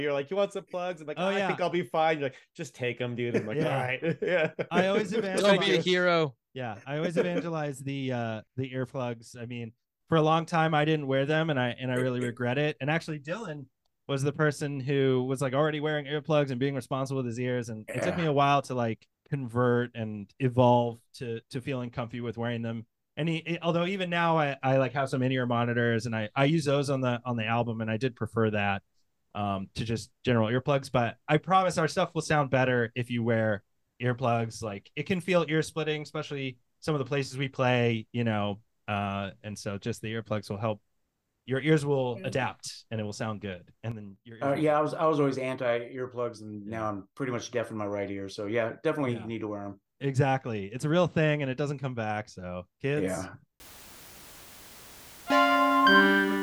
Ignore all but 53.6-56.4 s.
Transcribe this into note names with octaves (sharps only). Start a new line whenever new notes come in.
C#4 D5 F5 C6
G3 D4 G6